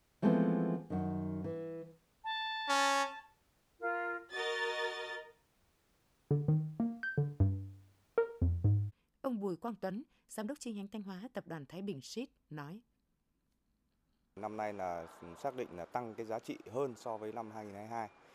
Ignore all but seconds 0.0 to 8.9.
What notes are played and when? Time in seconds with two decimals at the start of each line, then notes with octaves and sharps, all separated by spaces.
0.22 E3 F3 G#3 A3 B3 C4
0.90 F#2 D#3
1.44 E3
2.24 A5
2.69 C#4
3.80 F4 A#4
4.32 F#4 A#4 D#5 A6
6.31 D3
6.48 D#3
6.80 A#3
7.03 G6
7.18 D3
7.40 G2
8.18 A#4
8.42 F2
8.64 G#2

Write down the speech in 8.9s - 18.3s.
Ông Bùi Quang Tuấn, Giám đốc chi nhánh Thanh Hóa Tập đoàn Thái Bình Sheet nói. Năm nay là xác định là tăng cái giá trị hơn so với năm 2022.